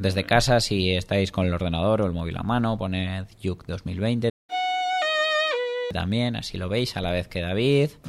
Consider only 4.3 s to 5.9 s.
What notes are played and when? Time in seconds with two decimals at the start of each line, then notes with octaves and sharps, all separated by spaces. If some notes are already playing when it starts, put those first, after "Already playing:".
4.51 F#5
5.02 D#5
5.53 B4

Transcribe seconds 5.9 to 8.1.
también, así lo veis a la vez que David.